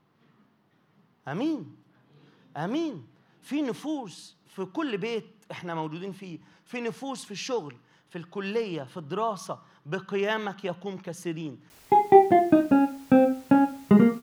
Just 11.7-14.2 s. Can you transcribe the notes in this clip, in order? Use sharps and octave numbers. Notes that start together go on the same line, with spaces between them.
G#4
G4
F4
D#4
C#4
C4
C#4
G#3
A#3